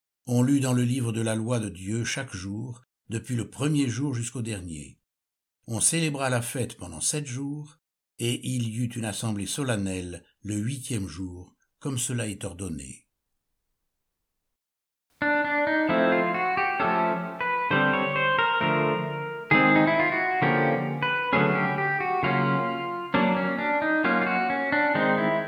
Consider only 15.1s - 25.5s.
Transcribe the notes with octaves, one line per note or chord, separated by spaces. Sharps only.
D4
D4
D#4
F3 A3 C4 E4
F4
F#4
G4
F3 A3 C#4 A4
B4
D3 G3 C4 C5
C#5
C5
A#4
D3 F3 A3 A#4
D#3 G#3 C4 G#4
D#4
E4
F4
F#4
D3 F3 A#3 C#4 G4
B4
D3 F#3 A3 C#4 G#4
G4
G4
F#4
C#3 F#3 A#3 C#4 F4
F#3 A#3 C#4 D4
C#4
D4
D#4
F#3 A#3 C#4 F4
F4
F#4
C#4
D4
D#3 G#3 C4 D#4
E4